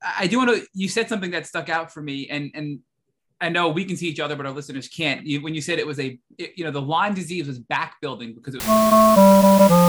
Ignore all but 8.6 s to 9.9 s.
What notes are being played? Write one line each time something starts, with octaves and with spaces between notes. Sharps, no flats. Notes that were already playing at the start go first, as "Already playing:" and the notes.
A3
A3
G3
G3
G3
F3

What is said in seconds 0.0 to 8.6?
I do want to. You said something that stuck out for me, and and I know we can see each other, but our listeners can't. You, when you said it was a, it, you know, the Lyme disease was back building because it